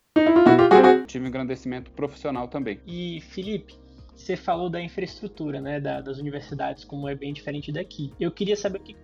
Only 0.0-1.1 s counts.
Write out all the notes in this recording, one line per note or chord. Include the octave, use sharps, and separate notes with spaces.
D#4
E4
F4
B2 E4 F#4
F4 G4
G3 C4 F#4 G#4
F#4 G#4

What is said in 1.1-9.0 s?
tive um engrandecimento profissional também. E Felipe, você falou da infraestrutura, né, da, das universidades, como é bem diferente daqui. Eu queria saber o que